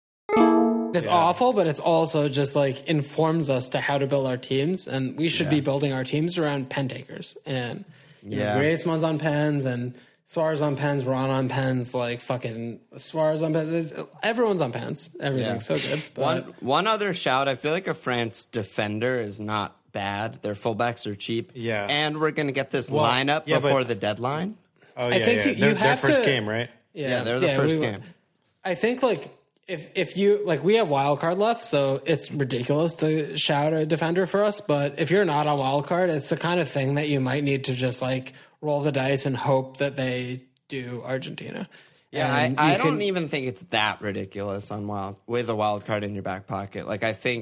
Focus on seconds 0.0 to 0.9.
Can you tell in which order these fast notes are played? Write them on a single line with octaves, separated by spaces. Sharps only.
G#4 A4 A#3 E4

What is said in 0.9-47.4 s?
it's yeah. awful, but it's also just like informs us to how to build our teams, and we should be building our teams around pen takers. And you Yeah. know, Griezmann's on pens, and Suarez on pens, Ron on pens, like fucking Suarez on pens. Everyone's on pens. Everything's Yeah. so good. But One one other shout. I feel like a France defender is not bad. Their fullbacks are cheap. Yeah. and we're gonna get this Well, lineup yeah, but- before the deadline. Oh I yeah, think yeah. you- you Their, their first to- game, right? Yeah, they're the first we- game. I think like if if you like we have wild card left, so it's ridiculous to shout a defender for us. But if you're not on wild card, it's the kind of thing that you might need to just like roll the dice and hope that they do Argentina. Yeah, And I, you I don't even think it's that ridiculous on wild with a wild card in your back pocket. Like I think,